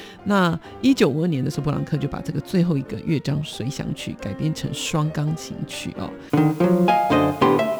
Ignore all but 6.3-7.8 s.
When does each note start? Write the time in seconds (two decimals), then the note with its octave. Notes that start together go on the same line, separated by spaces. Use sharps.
6.33 D3 D#3
6.60 F3 F#3
6.88 D#5 F5 G#5
7.10 F#2 D3 C5 D#5
7.41 B1 A2 D3 B3 G4 C6
7.59 A3 E5